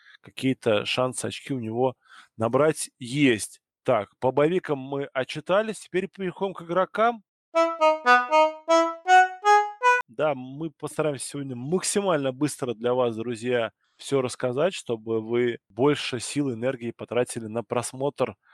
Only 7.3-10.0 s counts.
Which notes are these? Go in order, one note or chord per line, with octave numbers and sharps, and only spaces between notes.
E4
D#4
B3
D#4
E4
F#4
G#4
B4